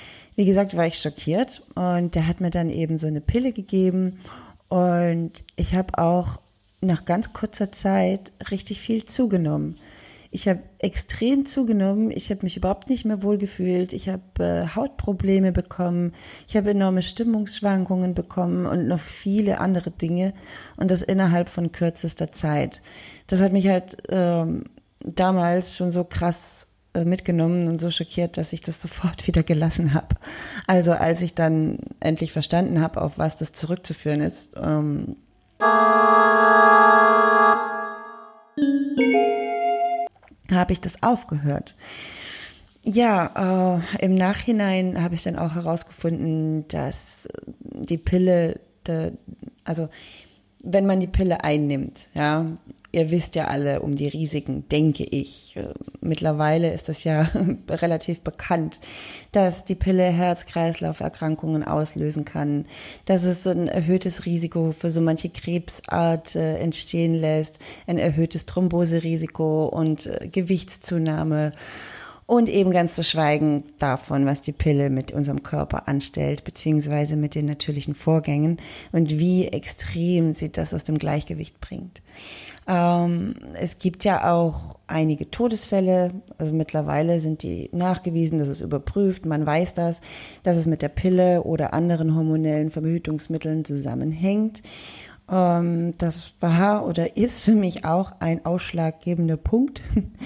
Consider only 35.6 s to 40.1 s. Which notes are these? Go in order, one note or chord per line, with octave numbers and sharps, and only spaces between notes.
A3 A#3 G#4
C#4 D4
C4 A#4 C#7
G#4 F5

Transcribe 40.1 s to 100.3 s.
habe ich das aufgehört. Ja, äh, im Nachhinein habe ich dann auch herausgefunden, dass die Pille, de, also wenn man die Pille einnimmt, ja, ihr wisst ja alle um die Risiken, denke ich. Mittlerweile ist das ja relativ bekannt, dass die Pille Herz-Kreislauf-Erkrankungen auslösen kann, dass es ein erhöhtes Risiko für so manche Krebsart äh, entstehen lässt, ein erhöhtes Thromboserisiko und äh, Gewichtszunahme. Und eben ganz zu schweigen davon, was die Pille mit unserem Körper anstellt, beziehungsweise mit den natürlichen Vorgängen und wie extrem sie das aus dem Gleichgewicht bringt. Ähm, es gibt ja auch einige Todesfälle, also mittlerweile sind die nachgewiesen, das ist überprüft, man weiß das, dass es mit der Pille oder anderen hormonellen Verhütungsmitteln zusammenhängt. Ähm, das war oder ist für mich auch ein ausschlaggebender Punkt.